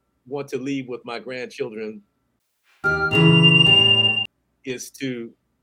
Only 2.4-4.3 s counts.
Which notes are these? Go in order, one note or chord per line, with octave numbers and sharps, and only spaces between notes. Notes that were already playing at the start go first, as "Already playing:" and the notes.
D#2 G4 F6
A#2 C#3 E3 F7
A2 G3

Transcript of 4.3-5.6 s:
is to